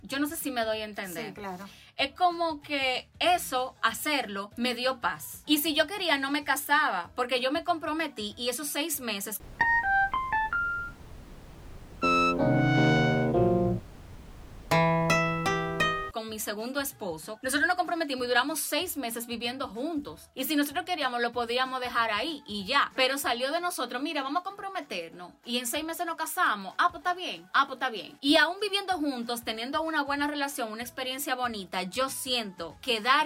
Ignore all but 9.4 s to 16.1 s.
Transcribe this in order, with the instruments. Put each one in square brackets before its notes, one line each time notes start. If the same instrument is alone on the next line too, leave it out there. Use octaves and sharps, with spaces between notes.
[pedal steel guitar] A#5
G5
C6
A5
F6
[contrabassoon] F2 [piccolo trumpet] E6
[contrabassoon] E1 [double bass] C3 D#3 [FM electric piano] C#4 D#4 [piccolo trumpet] F#5
[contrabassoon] D#2
[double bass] A#1 [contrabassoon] F3 [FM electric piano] F#3 A#3
[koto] E3
E5
G4
D#5